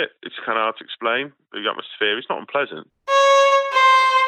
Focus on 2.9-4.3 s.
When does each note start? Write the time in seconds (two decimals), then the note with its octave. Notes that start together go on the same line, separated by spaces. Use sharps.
3.09 C#5
3.73 C5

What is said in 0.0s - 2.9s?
it. It's kind of hard to explain. The atmosphere, it's not unpleasant,